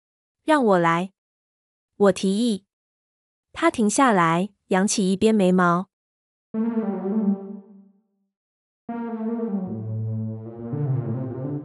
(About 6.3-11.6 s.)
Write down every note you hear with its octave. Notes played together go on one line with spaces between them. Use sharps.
A3
A#3
A3
G3
F#3
G3
A3
G3
A#3
A3
A#3
A3
G3
F#3
A2
A#2
A#2
D3
C3
A#2
A2
C3
A#2
C3
D3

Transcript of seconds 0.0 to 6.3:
让我来，我提议。他停下来，扬起一边眉毛。